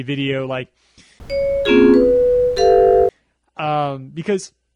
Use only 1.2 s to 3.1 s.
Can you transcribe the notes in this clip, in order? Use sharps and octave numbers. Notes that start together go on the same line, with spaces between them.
C#5
A#3 C4 C#4 F4 G#4
B4
G4 A4 B4 F5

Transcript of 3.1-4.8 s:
um, because